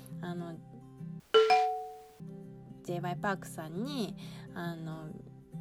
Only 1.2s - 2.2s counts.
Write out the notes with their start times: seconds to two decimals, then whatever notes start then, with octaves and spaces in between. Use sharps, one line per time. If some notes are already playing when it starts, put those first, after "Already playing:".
1.34 A4
1.50 F#5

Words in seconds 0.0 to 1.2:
あの